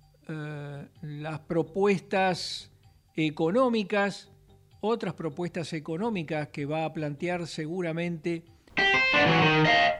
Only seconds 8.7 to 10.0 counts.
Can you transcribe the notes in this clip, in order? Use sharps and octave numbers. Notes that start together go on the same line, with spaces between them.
G4
C5
B3 D4
E3 F#3
D#3
D#5 F5